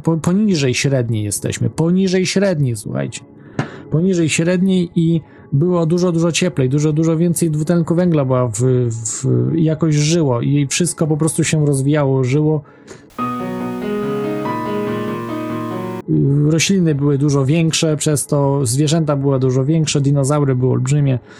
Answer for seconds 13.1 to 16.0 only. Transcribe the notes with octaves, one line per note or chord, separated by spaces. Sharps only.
B2 D#6
F#3
B2
G#3
C#3
D#4
A#2 B5
G#3
A#2
A#2
D#4
A#2
F#3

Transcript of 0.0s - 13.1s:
poniżej średniej jesteśmy. Poniżej średniej, słuchajcie poniżej średniej i było dużo, dużo cieplej, dużo, dużo więcej dwutlenku węgla była w, w, jakoś żyło i wszystko po prostu się rozwijało, żyło.